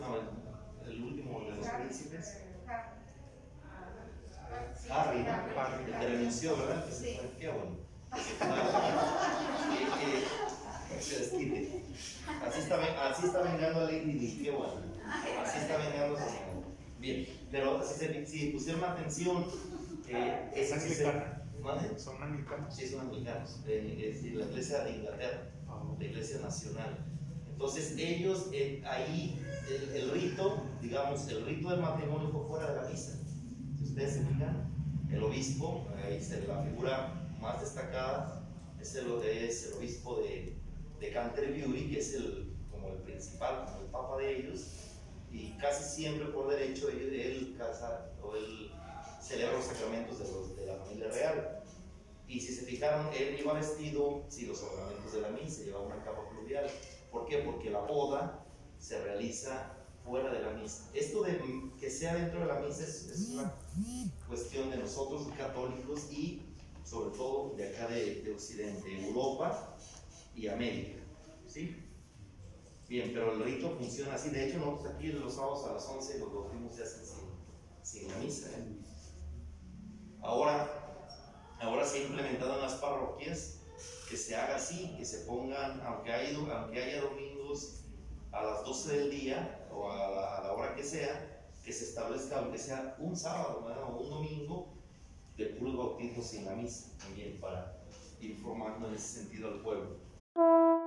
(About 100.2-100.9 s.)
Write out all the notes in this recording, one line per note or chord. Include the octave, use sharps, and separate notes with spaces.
E4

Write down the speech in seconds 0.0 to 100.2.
No, el, el último de los príncipes. Harry, ¿no? Harry, el que renunció, ¿verdad? Que se fue, qué bueno. Que- se desquite. Así está, así está vengando a Lady Di, qué bueno. Así está vengando a. Bien, pero si, se, si pusieron atención, eh, Es anglicana. ¿Mande? Son anglicanos. Sí, son anglicanos, de, es de la iglesia de Inglaterra, Ah, la iglesia nacional. Entonces ellos, eh, ahí, el, el rito, digamos, el rito del matrimonio fue fuera de la misa. Si ustedes se fijan, el obispo, ahí se la figura más destacada, es el, es el obispo de, de Canterbury, que es el, como el principal, como el papa de ellos, y casi siempre por derecho él, él casa o él celebra los sacramentos de, los, de la familia real. Y si se fijaron, él iba vestido, sí, los ornamentos de la misa, llevaba una capa pluvial. ¿Por qué? Porque la boda se realiza fuera de la misa. Esto de que sea dentro de la misa es, es una cuestión de nosotros católicos y sobre todo de acá de, de Occidente, Europa y América. ¿Sí? Bien, pero el rito funciona así. De hecho, nosotros aquí los sábados a las 11 los bautismos se hacen sin, sin la misa. ¿eh? Ahora, ahora se ha implementado en las parroquias que se haga así, que se pongan, aunque haya, aunque haya domingos a las 12 del día o a la, a la hora que sea, que se establezca, aunque sea un sábado ¿verdad? o un domingo, de puros bautismos sin la misa, también para ir formando en ese sentido al pueblo.